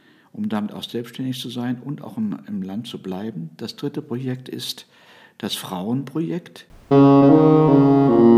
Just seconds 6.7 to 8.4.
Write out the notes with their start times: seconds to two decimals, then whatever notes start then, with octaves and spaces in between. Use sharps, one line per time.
6.91 C#3
7.22 C#3
7.30 D#3
7.69 C#3
8.09 A#2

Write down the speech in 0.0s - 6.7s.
um damit auch selbstständig zu sein und auch im, im Land zu bleiben. Das dritte Projekt ist das Frauenprojekt.